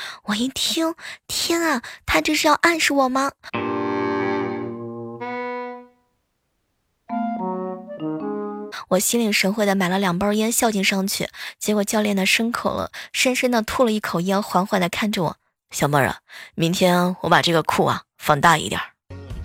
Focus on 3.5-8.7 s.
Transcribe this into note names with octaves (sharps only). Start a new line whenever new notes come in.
G2 A#2
B3
A3 B3 F5
F#3 A#5
D5
D#3 D#4
G#3 C#4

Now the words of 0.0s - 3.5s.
我一听，天啊，他这是要暗示我吗？